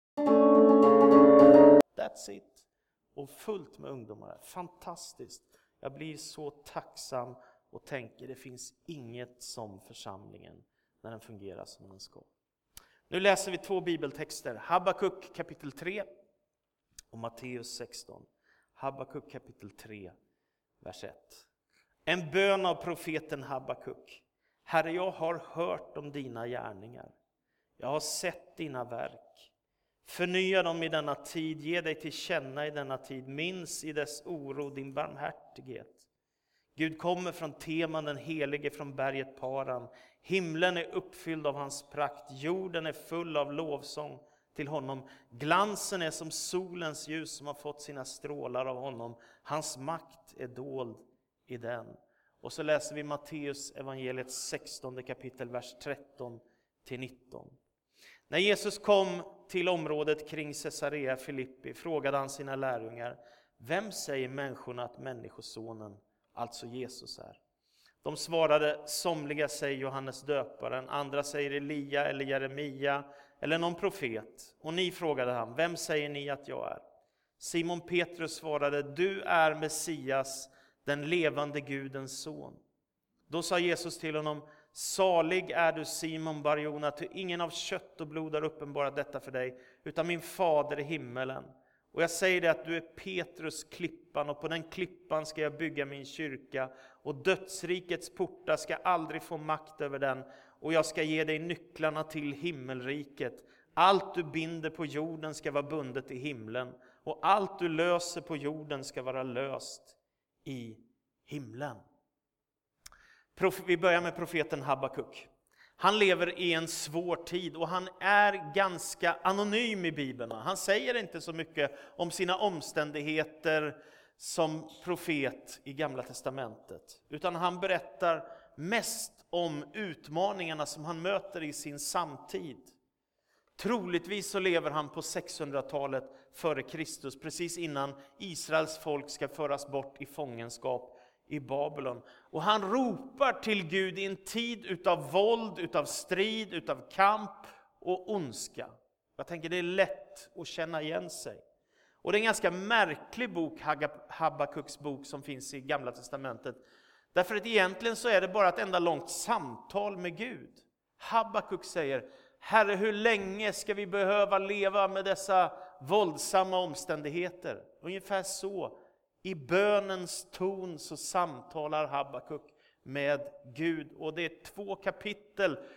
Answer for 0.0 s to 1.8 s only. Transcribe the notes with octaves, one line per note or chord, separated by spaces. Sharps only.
D4
A3 C#4
A3
C#4
C#3
C#4
C#3 D4
C#3
D#4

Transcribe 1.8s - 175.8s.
That's it! Och fullt med ungdomar. Fantastiskt! Jag blir så tacksam och tänker det finns inget som församlingen när den fungerar som den ska. Nu läser vi två bibeltexter, Habakuk kapitel 3 och Matteus 16. Habakuk kapitel 3, vers 1. En bön av profeten Habakuk. Herre, jag har hört om dina gärningar. Jag har sett dina verk. Förnya dem i denna tid, ge dig till känna i denna tid. Minns i dess oro din barmhärtighet. Gud kommer från Teman, den helige från berget Paran. Himlen är uppfylld av hans prakt, jorden är full av lovsång till honom. Glansen är som solens ljus som har fått sina strålar av honom. Hans makt är dold i den. Och så läser vi Matteus evangeliets 16 kapitel, vers 13 till 19. När Jesus kom till området kring Caesarea Filippi frågade han sina lärjungar, vem säger människorna att Människosonen alltså Jesus är. De svarade, somliga säger Johannes döparen, andra säger Elia eller Jeremia eller någon profet. Och ni frågade han, vem säger ni att jag är? Simon Petrus svarade, du är Messias, den levande Gudens son. Då sa Jesus till honom, salig är du Simon Barjona, ty ingen av kött och blod har uppenbarat detta för dig, utan min fader i himmelen. Och jag säger dig att du är Petrus klippan och på den klippan ska jag bygga min kyrka och dödsrikets portar ska aldrig få makt över den och jag ska ge dig nycklarna till himmelriket. Allt du binder på jorden ska vara bundet i himlen och allt du löser på jorden ska vara löst i himlen. Vi börjar med profeten Habakuk. Han lever i en svår tid och han är ganska anonym i Bibeln. Han säger inte så mycket om sina omständigheter som profet i Gamla Testamentet, utan han berättar mest om utmaningarna som han möter i sin samtid. Troligtvis så lever han på 600-talet före Kristus, precis innan Israels folk ska föras bort i fångenskap i Babylon. Och han ropar till Gud i en tid utav våld, utav strid, utav kamp och ondska. Jag tänker det är lätt att känna igen sig. Och det är en ganska märklig bok, Habakuks bok, som finns i Gamla Testamentet. Därför att egentligen så är det bara ett enda långt samtal med Gud. Habakuk säger, Herre hur länge ska vi behöva leva med dessa våldsamma omständigheter? Ungefär så, i bönens ton så samtalar Habakuk med Gud. Och det är två kapitel